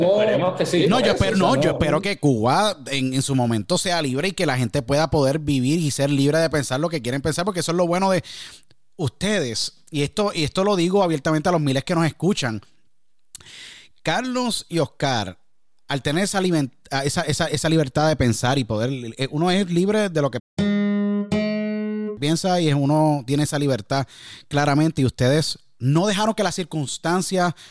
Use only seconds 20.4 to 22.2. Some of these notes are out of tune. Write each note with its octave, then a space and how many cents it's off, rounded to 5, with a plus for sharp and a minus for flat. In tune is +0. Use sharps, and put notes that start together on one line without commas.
G#3 -30
G#3 +40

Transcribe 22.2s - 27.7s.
piensa y uno tiene esa libertad claramente y ustedes no dejaron que las circunstancias